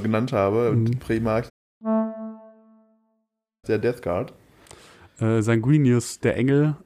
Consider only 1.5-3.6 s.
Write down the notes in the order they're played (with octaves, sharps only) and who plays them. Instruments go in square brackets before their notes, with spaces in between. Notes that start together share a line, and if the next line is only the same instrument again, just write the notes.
[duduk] A3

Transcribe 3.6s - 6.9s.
der Death Guard. Äh, Sanguinius, der Engel,